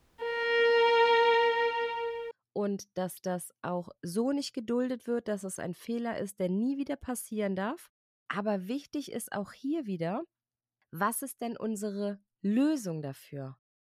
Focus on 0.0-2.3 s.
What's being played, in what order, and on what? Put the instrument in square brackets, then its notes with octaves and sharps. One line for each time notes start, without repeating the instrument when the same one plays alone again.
[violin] A#4